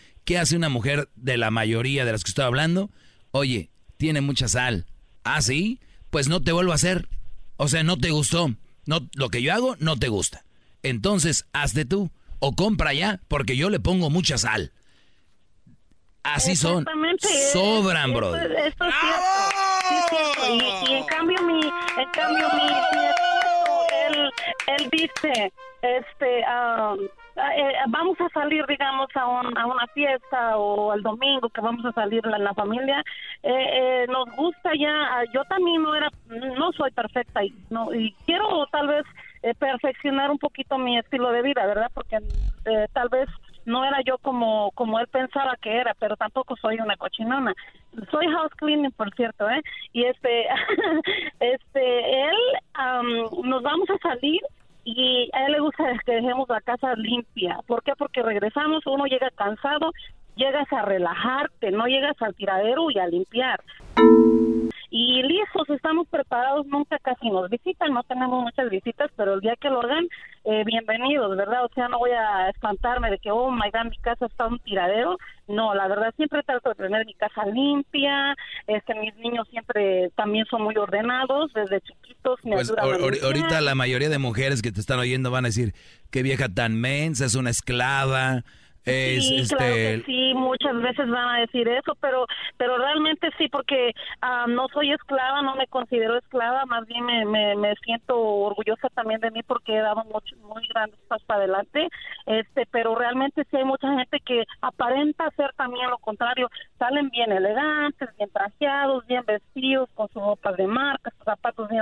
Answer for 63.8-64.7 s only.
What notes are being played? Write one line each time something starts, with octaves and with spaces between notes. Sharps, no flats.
A#3 B3 E4 A4